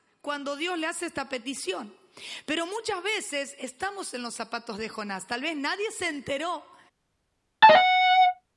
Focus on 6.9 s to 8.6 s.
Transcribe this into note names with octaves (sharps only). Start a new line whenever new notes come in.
A5
D#5
F#5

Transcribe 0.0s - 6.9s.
cuando Dios le hace esta petición. Pero muchas veces estamos en los zapatos de Jonás. Tal vez nadie se enteró